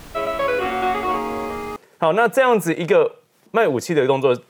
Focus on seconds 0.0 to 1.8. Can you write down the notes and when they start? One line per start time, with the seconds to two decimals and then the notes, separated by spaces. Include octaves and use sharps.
0.14 C#3 G#3 C#4 E4 E5
0.25 E5
0.37 C#5
0.48 B4
0.59 A#2 A#3 C#4 F#4
0.70 F#4
0.82 F#4
0.93 G#4
1.03 F#2 D#3 A#3 C#4 F#4
1.13 G#4
1.49 D#3 A#3 D#4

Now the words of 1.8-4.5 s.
好，那这样子一个卖武器的动作。